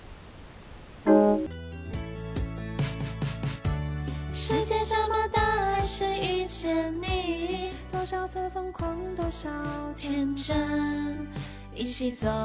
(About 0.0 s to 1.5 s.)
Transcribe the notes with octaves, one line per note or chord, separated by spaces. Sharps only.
G#3 D#4 F#4 C#5